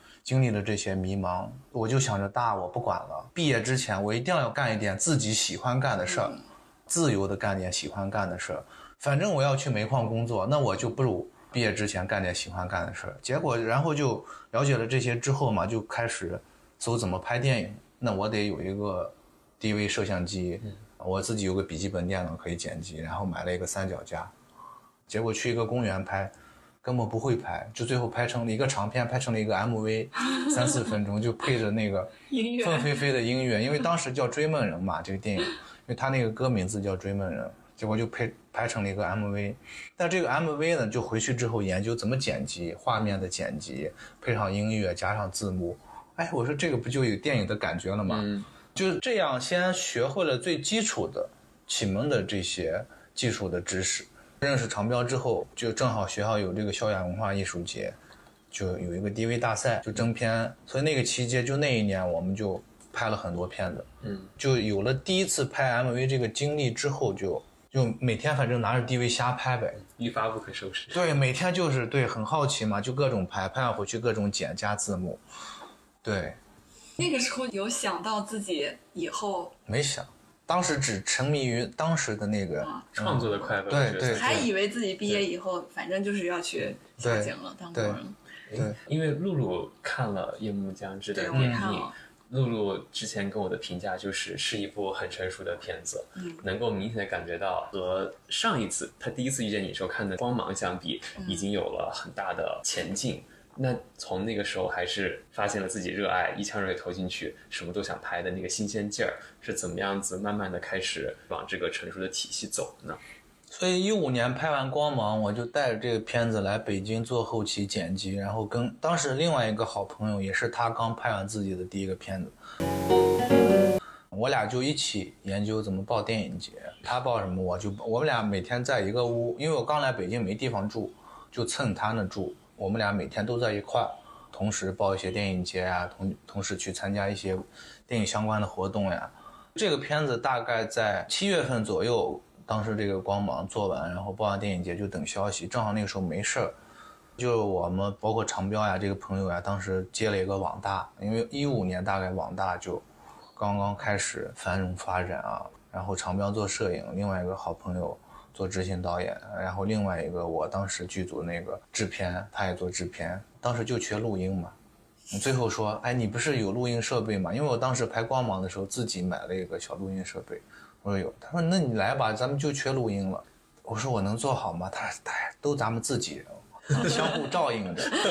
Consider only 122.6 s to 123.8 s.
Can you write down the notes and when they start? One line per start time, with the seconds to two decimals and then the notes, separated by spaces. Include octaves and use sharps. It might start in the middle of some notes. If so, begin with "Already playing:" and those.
Already playing: F#2 C#3 E3
122.90 F#4 A#4
123.19 B3
123.30 G2 D3 F#3 A#3 C#4
123.49 G3 B3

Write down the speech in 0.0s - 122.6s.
经历了这些迷茫，我就想着大我不管了。毕业之前我一定要干一点自己喜欢干的事儿，自由的干点喜欢干的事儿。反正我要去煤矿工作，那我就不如毕业之前干点喜欢干的事儿。结果然后就了解了这些之后嘛，就开始搜怎么拍电影。那我得有一个 DV 摄像机，我自己有个笔记本电脑可以剪辑，然后买了一个三脚架。结果去一个公园拍。根本不会拍，就最后拍成了一个长片，拍成了一个 MV，三四分钟就配着那个凤飞飞的音乐，因为当时叫《追梦人》嘛，这个电影，因为他那个歌名字叫《追梦人》，结果就配拍成了一个 MV。但这个 MV 呢，就回去之后研究怎么剪辑，画面的剪辑，配上音乐，加上字幕，哎，我说这个不就有电影的感觉了吗？就这样，先学会了最基础的启蒙的这些技术的知识。认识长标之后，就正好学校有这个校园文化艺术节，就有一个 DV 大赛，就征片。所以那个期间，就那一年，我们就拍了很多片子。嗯，就有了第一次拍 MV 这个经历之后，就就每天反正拿着 DV 瞎拍呗，一发不可收拾。对，每天就是对，很好奇嘛，就各种拍，拍完回去各种剪加字幕。对，那个时候有想到自己以后没想。当时只沉迷于当时的那个创作的快乐，对对，还以为自己毕业以后反正就是要去下井了，当工人。对，因为露露看了《夜幕将至》的电影，露露之前跟我的评价就是是一部很成熟的片子，能够明显的感觉到和上一次他第一次遇见你时候看的《光芒》相比，已经有了很大的前进。那从那个时候还是发现了自己热爱，一腔热血投进去，什么都想拍的那个新鲜劲儿，是怎么样子慢慢的开始往这个成熟的体系走呢？所以一五年拍完《光芒》，我就带着这个片子来北京做后期剪辑，然后跟当时另外一个好朋友，也是他刚拍完自己的第一个片子，